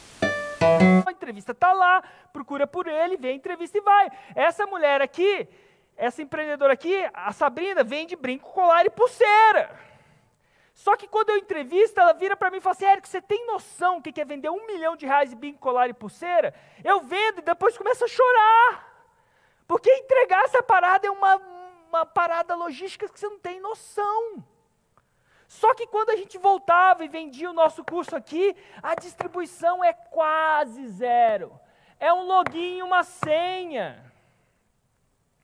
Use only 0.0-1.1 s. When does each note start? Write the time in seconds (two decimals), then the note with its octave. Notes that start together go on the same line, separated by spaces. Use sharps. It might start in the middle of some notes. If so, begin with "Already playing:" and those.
0.22 D5
0.61 E3
0.80 F#3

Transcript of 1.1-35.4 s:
A entrevista está lá, procura por ele, vê a entrevista e vai. Essa mulher aqui, essa empreendedora aqui, a Sabrina, vende brinco, colar e pulseira. Só que quando eu entrevisto, ela vira para mim e fala assim: Érico, você tem noção que quer vender um milhão de reais de brinco, colar e pulseira? Eu vendo e depois começo a chorar. Porque entregar essa parada é uma, uma parada logística que você não tem noção. Só que quando a gente voltava e vendia o nosso curso aqui, a distribuição é quase zero. É um login e uma senha.